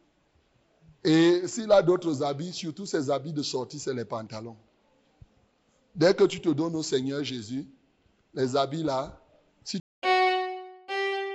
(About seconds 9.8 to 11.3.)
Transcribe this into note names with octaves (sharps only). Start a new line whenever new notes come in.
F#4
G4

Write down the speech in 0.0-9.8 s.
Et s'il a d'autres habits, surtout ces habits de sortie, c'est les pantalons. Dès que tu te donnes au Seigneur Jésus, les habits là, si